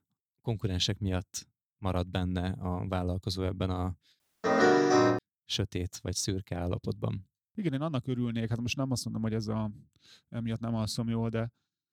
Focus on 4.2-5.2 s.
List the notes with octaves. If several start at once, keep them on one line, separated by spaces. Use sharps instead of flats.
F2 A2 D#3
B2 D3 E3 G3 F#4 A#4
G2 A#2 C4 D#4 F#4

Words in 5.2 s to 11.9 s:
sötét vagy szürke állapotban. Igen, én annak örülnék, hát most nem azt mondom, hogy ez a, emiatt nem alszom jól, de